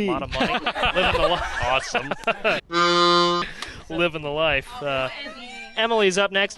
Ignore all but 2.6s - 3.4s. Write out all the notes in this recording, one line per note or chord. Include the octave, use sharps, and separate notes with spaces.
F3